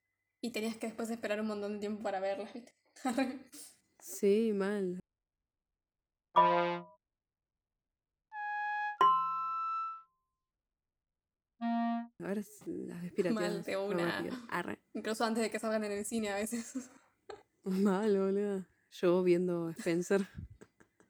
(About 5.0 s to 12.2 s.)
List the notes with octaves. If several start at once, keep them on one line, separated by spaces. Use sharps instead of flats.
F3 D#5 B5 D6
G#5
C6 E6
A#3